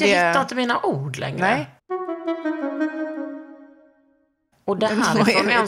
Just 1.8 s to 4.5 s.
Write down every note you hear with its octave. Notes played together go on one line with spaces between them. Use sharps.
F#4
E4
E4
D#4
C#4
D#4
D#4
C#4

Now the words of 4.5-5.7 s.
Och det här är från en